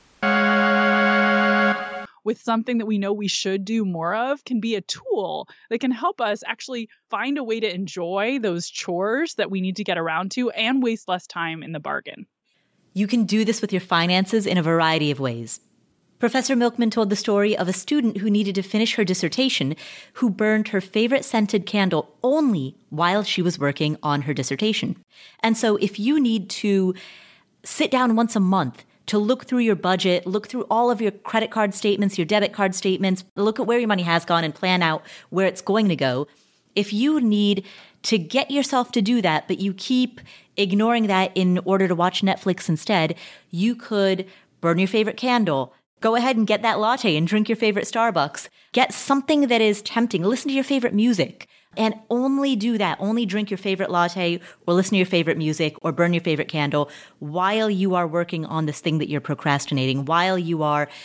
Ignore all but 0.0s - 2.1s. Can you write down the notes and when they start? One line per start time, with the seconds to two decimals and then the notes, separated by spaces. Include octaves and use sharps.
0.23 G#3 C#5 F5 F#5